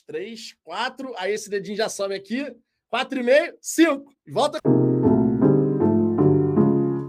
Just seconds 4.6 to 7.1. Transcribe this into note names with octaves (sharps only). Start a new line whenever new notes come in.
C3 F3 A#3 D#4 G#4
C2 A#2 F#3 A3
D3 G3 C4 D#4 G#4
G#2 F3 A3
G2 D3 F#3
C#3 F3 G#3